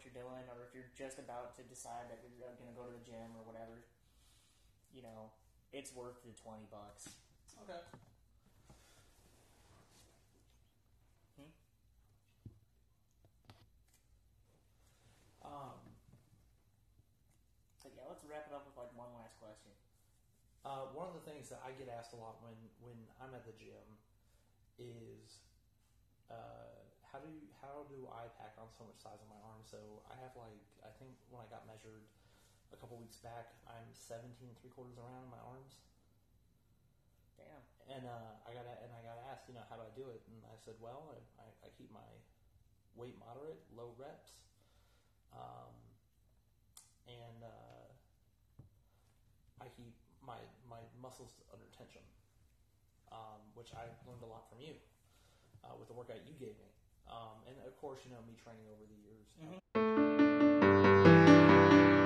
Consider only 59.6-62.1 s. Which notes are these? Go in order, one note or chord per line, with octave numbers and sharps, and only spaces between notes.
A3
D4
D4
D4
G2
G2
E3
D4
G2
D4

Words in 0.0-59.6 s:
you're doing, or if you're just about to decide that you're going to go to the gym or whatever, you know, it's worth the 20 bucks. Okay. Hmm? Um, But yeah, let's wrap it up with like one last question. Uh, one of the things that I get asked a lot when, when I'm at the gym is uh, how do you, how do I pack on so much size on my arm? So I have like I think when I got measured a couple weeks back, I'm 17 and three quarters around my arms. Damn. And uh, I got and I got asked, you know, how do I do it? And I said, well, I, I, I keep my weight moderate, low reps, um, and uh, I keep my my muscles under tension, um, which I learned a lot from you uh, with the workout you gave me. Um, and of course, you know me training over the years, Mhm.